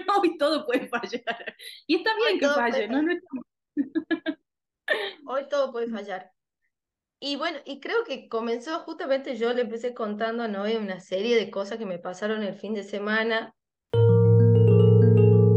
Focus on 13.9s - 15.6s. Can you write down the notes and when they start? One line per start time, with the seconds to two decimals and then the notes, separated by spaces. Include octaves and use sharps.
13.94 A2 A#4
14.09 F3
14.25 A2
14.40 A#3
14.55 A2 A4
14.68 F3 G#4
14.79 A4
14.87 A2
15.02 A#3
15.17 A2 G#4
15.33 F3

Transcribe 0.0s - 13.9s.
Hoy todo puede fallar. Y está bien que falle, ¿no? Hoy todo puede fallar. Y bueno, y creo que comenzó justamente yo le empecé contando a Noé una serie de cosas que me pasaron el fin de semana,